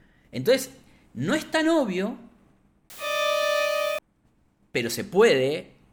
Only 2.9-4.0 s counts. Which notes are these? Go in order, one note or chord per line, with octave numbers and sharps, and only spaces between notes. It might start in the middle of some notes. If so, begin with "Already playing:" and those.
D5 D#5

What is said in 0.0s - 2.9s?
Entonces, no es tan obvio,